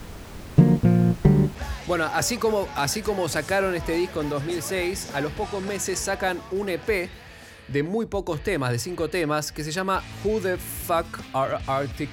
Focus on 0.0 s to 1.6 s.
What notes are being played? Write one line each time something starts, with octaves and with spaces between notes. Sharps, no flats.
D3 F3 F#3 A#3
A#2 F3
D2 D3 F#3 G3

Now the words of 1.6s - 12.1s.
Bueno, así como, así como sacaron este disco en 2006, a los pocos meses sacan un EP de muy pocos temas, de cinco temas, que se llama Who the Fuck Are Arctic